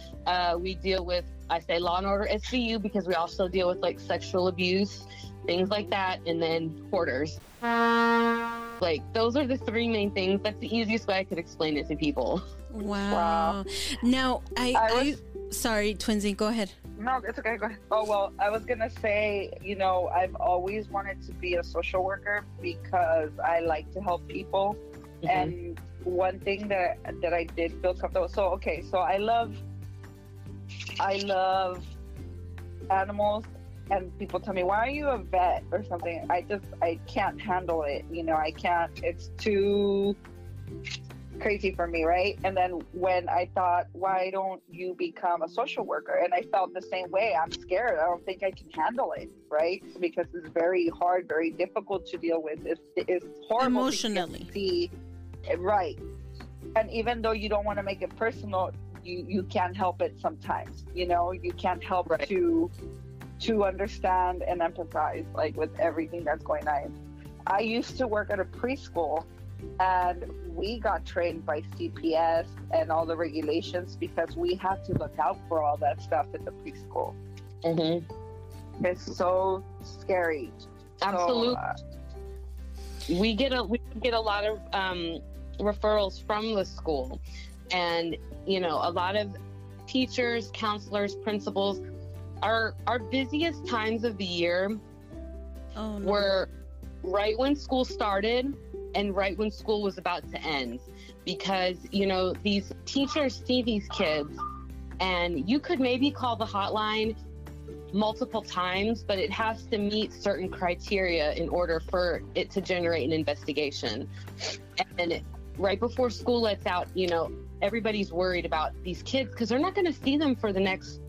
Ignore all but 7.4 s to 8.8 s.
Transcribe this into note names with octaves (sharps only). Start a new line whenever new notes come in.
A#3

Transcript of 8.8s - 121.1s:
Like those are the three main things. That's the easiest way I could explain it to people. wow. wow. Now I, I I, was- sorry, Twinsy, go ahead. No, it's okay. Go ahead. Oh well, I was gonna say, you know, I've always wanted to be a social worker because I like to help people. Mm-hmm. And one thing that that I did feel comfortable. So okay, so I love, I love animals, and people tell me, "Why are you a vet or something?" I just I can't handle it. You know, I can't. It's too crazy for me, right? And then when I thought, why don't you become a social worker? And I felt the same way. I'm scared. I don't think I can handle it, right? Because it's very hard, very difficult to deal with. It's, it's horrible. Emotionally. see, right? And even though you don't want to make it personal, you you can't help it sometimes. You know, you can't help Right. to to understand and empathize like with everything that's going on. I used to work at a preschool and we got trained by CPS and all the regulations because we had to look out for all that stuff in the preschool. Mm-hmm. It's so scary. So, Absolutely. uh, we get a we get a lot of um, referrals from the school, and you know a lot of teachers, counselors, principals. Our our busiest times of the year Oh no. were right when school started and right when school was about to end, because you know these teachers see these kids, and you could maybe call the hotline multiple times, but it has to meet certain criteria in order for it to generate an investigation. And right before school lets out, you know, everybody's worried about these kids because they're not going to see them for the next,